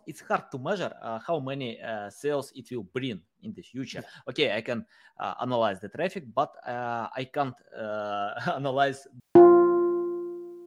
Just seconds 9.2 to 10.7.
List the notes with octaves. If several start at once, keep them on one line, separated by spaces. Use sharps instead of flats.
F4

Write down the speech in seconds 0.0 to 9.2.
it's hard to measure uh, how many uh, sales it will bring in the future. Okay, I can uh, analyze the traffic, but uh, I can't uh, analyze